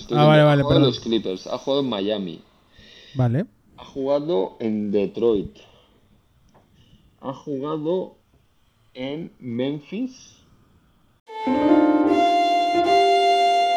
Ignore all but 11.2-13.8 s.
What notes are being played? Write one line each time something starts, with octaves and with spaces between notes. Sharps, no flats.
A4
C4
D4
D#4
F4
G4
F4 F5
F4
G4 F5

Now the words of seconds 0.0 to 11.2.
Estoy Ah, diciendo, vale, ha jugado en los Clippers. Ha jugado en Miami. Vale. Ha jugado en Detroit. Ha jugado en Memphis.